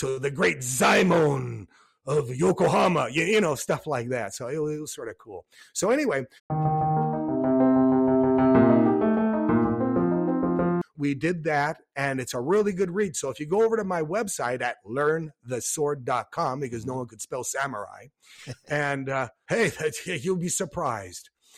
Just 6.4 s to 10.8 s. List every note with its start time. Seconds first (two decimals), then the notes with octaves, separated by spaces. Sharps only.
6.50 D#3
6.65 D#3
6.81 D#3
6.96 A#3
7.13 D#4
7.28 C3
7.44 C3
7.60 C4
7.76 C3
7.92 C3
8.07 C3
8.23 C3
8.38 C3
8.55 A#2
8.69 D#4
8.86 G4
9.01 A3
9.17 A3
9.33 D#4
9.49 A#2
9.65 A#2
9.80 C4
9.96 F3
10.11 D#4
10.28 C4
10.43 F3
10.59 F3